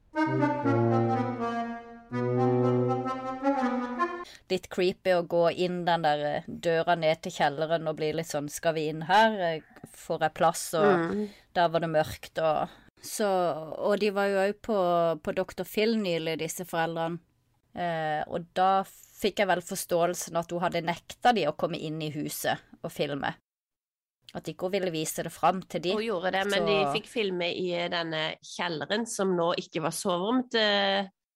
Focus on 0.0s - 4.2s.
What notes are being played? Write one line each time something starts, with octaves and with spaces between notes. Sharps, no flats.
D#4
C3
D4
A#2 C#4
C4
C4
B3
A#3
B2 B3
C4
C4
C4
C4
C4
C#4
C4
B3
B3
F4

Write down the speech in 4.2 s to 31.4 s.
litt creepy å gå inn den der eh, døra ned til kjelleren og bli litt sånn Skal vi inn her? Eh, Får jeg plass? Og Mm. der var det mørkt og Så Og de var jo òg på, på Dr. Phil nylig, disse foreldrene. Eh, og da fikk jeg vel forståelsen at hun hadde nekta de å komme inn i huset og filme. At ikke hun ville vise det fram til de. Hun gjorde det, men Så- de fikk filme i denne kjelleren, som nå ikke var soverom til